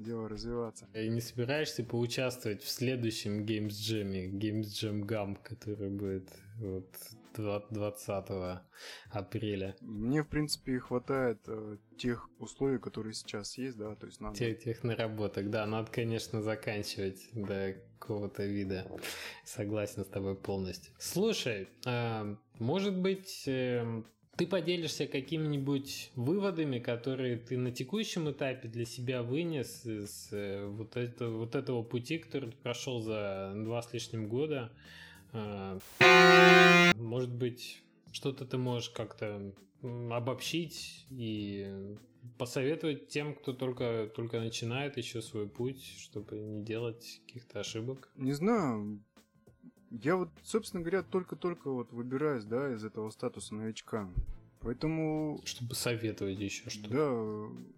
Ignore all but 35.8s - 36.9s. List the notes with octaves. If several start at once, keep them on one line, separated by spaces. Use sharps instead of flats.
F3 F4 F#4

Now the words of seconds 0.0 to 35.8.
дело развиваться. И не собираешься поучаствовать в следующем Games Jam, Games Jam Gam, который будет вот 20 апреля? Мне, в принципе, хватает э, тех условий, которые сейчас есть, да, то есть надо... Тех, тех наработок, да, надо, конечно, заканчивать до какого-то вида. Согласен с тобой полностью. Слушай, э, может быть, э, ты поделишься какими-нибудь выводами, которые ты на текущем этапе для себя вынес из э, вот, это, вот этого пути, который ты прошел за два с лишним года. Э,